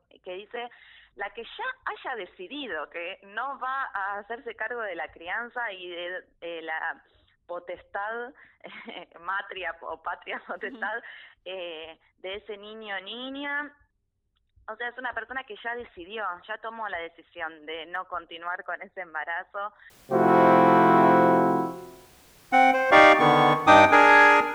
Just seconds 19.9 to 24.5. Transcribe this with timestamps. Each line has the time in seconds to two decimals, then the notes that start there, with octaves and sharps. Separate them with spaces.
20.11 C3 F3 A3 C4 E4 F#4
22.52 C4 F#5
22.74 C5
22.92 D#4 G4 D5 F5 C#6
23.19 D3 D#3 B3 C#6
23.67 G2 D4 D#4 G5 D6 D#6
23.92 D4 G#4 A#4 G#5